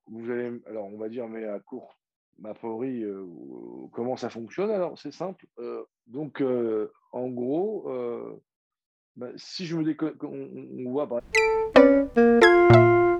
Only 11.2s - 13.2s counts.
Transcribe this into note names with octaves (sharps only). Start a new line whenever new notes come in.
A4 B6 D7
C4 C#4 B4 D5
A#3
F4 A4 G#6
A#2 E5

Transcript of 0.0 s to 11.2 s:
vous allez, alors on va dire, mais à court a priori, comment ça fonctionne Alors, c'est simple. donc, en gros, bah, si je me on, voit par